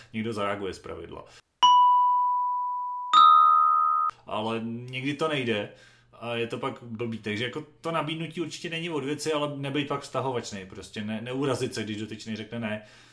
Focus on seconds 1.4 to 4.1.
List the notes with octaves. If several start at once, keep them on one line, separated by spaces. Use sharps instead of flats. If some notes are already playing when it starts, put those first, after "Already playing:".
B5
D#6 E6